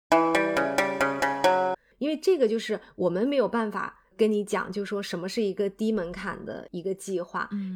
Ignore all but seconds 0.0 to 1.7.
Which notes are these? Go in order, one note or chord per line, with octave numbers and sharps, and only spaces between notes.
E3
G3
C#3
G3
C#3
C#3
F#3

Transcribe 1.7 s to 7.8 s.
因为这个就是我们没有办法跟你讲，就是说什么是一个低门槛的一个计划，嗯。